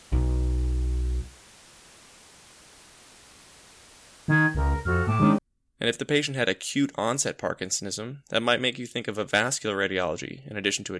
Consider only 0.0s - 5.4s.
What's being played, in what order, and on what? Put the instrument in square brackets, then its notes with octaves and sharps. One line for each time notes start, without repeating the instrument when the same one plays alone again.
[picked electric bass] B1
[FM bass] D#3 [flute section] G#6
[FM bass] C#2 [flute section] A#4
[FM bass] F2 [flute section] F#4 A4 F6
[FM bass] A2 [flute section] G5 A5 D6
[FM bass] D#3 [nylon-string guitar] G#3 C#4 D4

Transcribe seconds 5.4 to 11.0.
And if the patient had acute onset Parkinsonism, that might make you think of a vascular radiology in addition to a